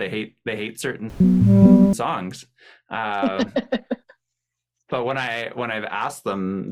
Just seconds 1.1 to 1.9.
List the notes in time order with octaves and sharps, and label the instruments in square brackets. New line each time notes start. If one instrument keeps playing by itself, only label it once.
[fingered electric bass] F#3 B3
[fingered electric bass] A2 [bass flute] G3
[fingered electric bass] F#3 B3